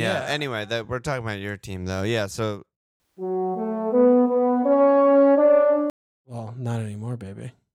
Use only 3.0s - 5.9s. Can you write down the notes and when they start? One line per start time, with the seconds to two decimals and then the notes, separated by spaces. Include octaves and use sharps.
3.19 F#3 F#4
3.56 A3 A4
3.92 B3 B4
4.28 B3 B4
4.65 C#4 C#5
5.37 D4 D5